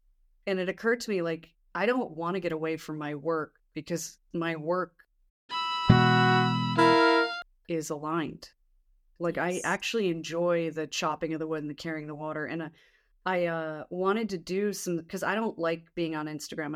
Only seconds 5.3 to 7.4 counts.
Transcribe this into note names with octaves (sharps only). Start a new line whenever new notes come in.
B5 E6
B2 E3 G#3 F#4
E4 A#4 F5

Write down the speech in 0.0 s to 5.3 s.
And it occurred to me, like, I don't want to get away from my work because my work